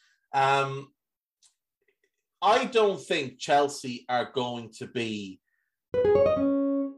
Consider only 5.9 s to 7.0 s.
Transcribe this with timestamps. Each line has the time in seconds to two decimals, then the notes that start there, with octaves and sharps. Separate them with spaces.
5.94 B4
6.05 G#4
6.15 C#5
6.26 D#5
6.37 C#4